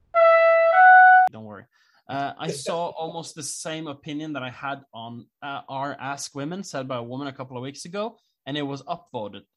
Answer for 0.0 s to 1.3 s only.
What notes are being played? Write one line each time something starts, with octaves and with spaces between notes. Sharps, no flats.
E5
F#5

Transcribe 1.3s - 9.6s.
Don't worry. Uh, I saw almost the same opinion that I had on uh, our Ask Women said by a woman a couple of weeks ago, and it was upvoted.